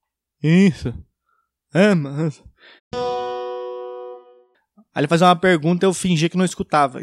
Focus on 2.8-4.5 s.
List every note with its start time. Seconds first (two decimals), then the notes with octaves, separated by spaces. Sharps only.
2.93 B3 F#4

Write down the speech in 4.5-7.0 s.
Aí ele fazia uma pergunta eu fingia que não escutava.